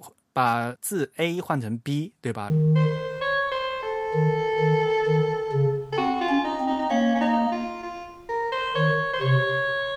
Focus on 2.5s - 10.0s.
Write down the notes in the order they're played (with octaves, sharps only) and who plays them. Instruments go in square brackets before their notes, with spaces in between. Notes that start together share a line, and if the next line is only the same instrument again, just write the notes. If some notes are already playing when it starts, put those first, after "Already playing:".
Already playing: [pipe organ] D#3
[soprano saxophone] C5
C#5
C5
A4
[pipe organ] D#3
D#3
D#3
C#3
[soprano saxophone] A4
[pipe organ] C4 [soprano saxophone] F#4
[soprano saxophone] F4
[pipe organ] C#4
[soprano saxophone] D#4
[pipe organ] C4
[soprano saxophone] D#4
D#4
[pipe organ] A#3 [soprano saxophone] C#4
[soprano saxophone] C#4
D#4
F4
F4
A#4
C5
[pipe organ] D#3 [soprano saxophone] C#5
[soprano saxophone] C5
[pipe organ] C3 [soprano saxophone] C#5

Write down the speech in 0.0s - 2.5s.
把字 A 换成 B，对吧？